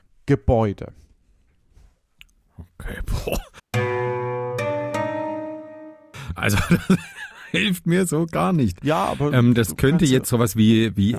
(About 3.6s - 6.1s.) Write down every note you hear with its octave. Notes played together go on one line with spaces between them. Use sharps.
B2
D4
D#4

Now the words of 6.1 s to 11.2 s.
Also das hilft mir so gar nicht. Ja, aber Ähm, das könnte jetzt sowas wie, wie, Ja.